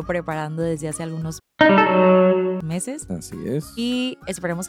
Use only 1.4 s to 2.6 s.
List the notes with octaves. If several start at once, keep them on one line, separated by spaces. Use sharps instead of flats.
D#4
G3
A4
F#3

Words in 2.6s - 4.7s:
meses. Así es. Y esperemos